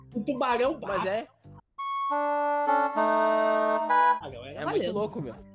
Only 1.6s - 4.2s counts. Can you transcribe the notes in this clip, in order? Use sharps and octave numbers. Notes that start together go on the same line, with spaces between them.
C#6
D4
C#4 D4 A4
A3 D#4
B4 G#5 B5